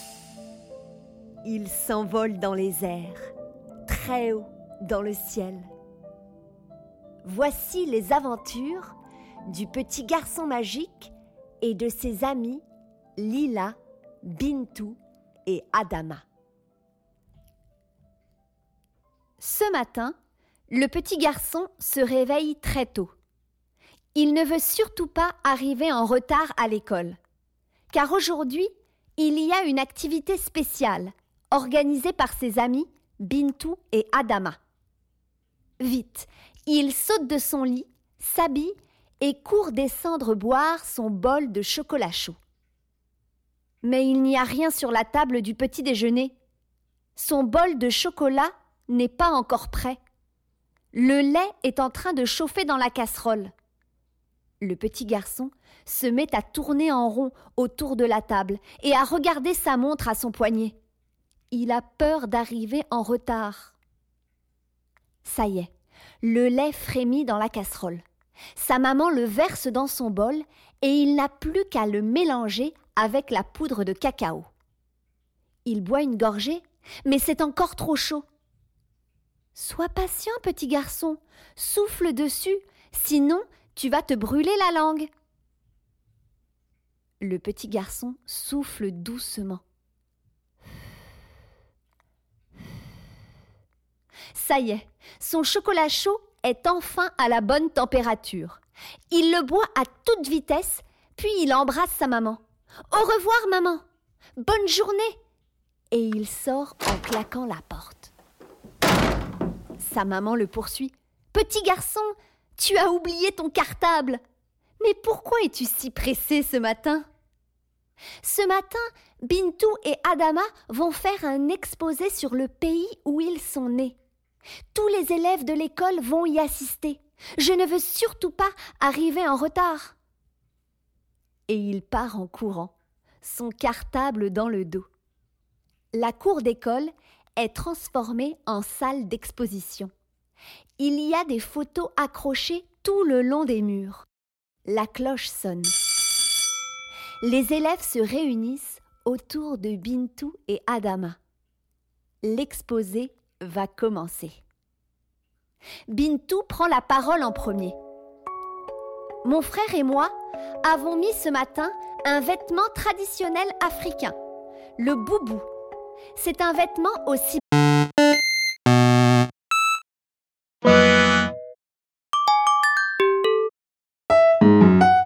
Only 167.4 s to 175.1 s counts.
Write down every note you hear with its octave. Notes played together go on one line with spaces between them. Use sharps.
D3
D4
C7
B2
E6
F2 E3 F#3 A#3 B3 B4 D#5
D6
G#5
D6
A6
G6
G4
A4
E5
G#2
F#2
F#5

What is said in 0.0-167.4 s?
Ils s'envolent dans les airs, très haut dans le ciel. Voici les aventures du petit garçon magique et de ses amis Lila, Bintou et Adama. Ce matin, le petit garçon se réveille très tôt. Il ne veut surtout pas arriver en retard à l'école, car aujourd'hui, il y a une activité spéciale organisée par ses amis Bintou et Adama. Vite, il saute de son lit, s'habille et court descendre boire son bol de chocolat chaud. Mais il n'y a rien sur la table du petit déjeuner. Son bol de chocolat n'est pas encore prêt. Le lait est en train de chauffer dans la casserole. Le petit garçon se met à tourner en rond autour de la table et à regarder sa montre à son poignet. Il a peur d'arriver en retard. Ça y est, le lait frémit dans la casserole. Sa maman le verse dans son bol et il n'a plus qu'à le mélanger avec la poudre de cacao. Il boit une gorgée, mais c'est encore trop chaud. Sois patient, petit garçon, souffle dessus, sinon tu vas te brûler la langue. Le petit garçon souffle doucement. Ça y est, son chocolat chaud est enfin à la bonne température. Il le boit à toute vitesse, puis il embrasse sa maman. Au revoir, maman. Bonne journée. Et il sort en claquant la porte. Sa maman le poursuit. Petit garçon, tu as oublié ton cartable. Mais pourquoi es-tu si pressé ce matin? Ce matin, Bintou et Adama vont faire un exposé sur le pays où ils sont nés. Tous les élèves de l'école vont y assister. Je ne veux surtout pas arriver en retard. Et il part en courant, son cartable dans le dos. La cour d'école est transformée en salle d'exposition. Il y a des photos accrochées tout le long des murs. La cloche sonne. Les élèves se réunissent autour de Bintou et Adama. L'exposé va commencer. Bintou prend la parole en premier. Mon frère et moi avons mis ce matin un vêtement traditionnel africain, le boubou. C'est un vêtement aussi